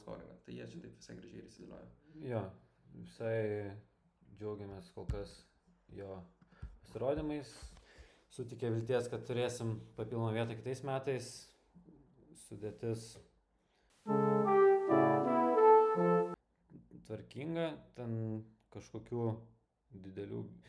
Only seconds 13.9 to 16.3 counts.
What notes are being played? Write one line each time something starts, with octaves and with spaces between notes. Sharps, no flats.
C#3 G#3 A4
G4
A2 C#3 E4 F#4 D5 E5
B3 E4
A4
F3 A4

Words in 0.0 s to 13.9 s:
skoringą. Tai jie čia taip visai gražiai ir įsidėlioja. Jo, visai džiaugiamės kol kas jo pasirodymais. Sutikė vilties, kad turėsim papildomą vietą kitais metais. Sudėtis